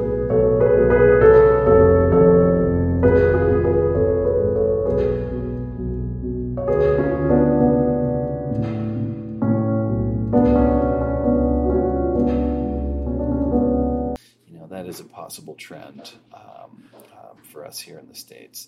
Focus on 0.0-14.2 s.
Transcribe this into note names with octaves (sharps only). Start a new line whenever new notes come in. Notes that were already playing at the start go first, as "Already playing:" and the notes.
Already playing: B1 A2 G#4 B4
B1 A4 C#5
G#4 B4
B1
G#4 B4
C#3 A4 C#5
F1 A4 C#5
F2 A4 C#5
F1
G#1 G#4 B4
F4 G#4
G#1
G#4 B4
G#1 A4 C#5
G#4 B4
G#2
A4 C#5
B1 G#4 B4
B2
B1
B2
C#5
D2 G#4 B4
C#4 F4
D2
B3 D4
C#3 B3
C#3
A2
A2
A2 C#4
B1
C#2 B3 D4
C#4
B2
C#4
C#2 B3 D4
F#4
C#2 C#4 F4
C#2 B3 D4
C#2
B2 C#4
D4
C#4
C#4
C#2 B3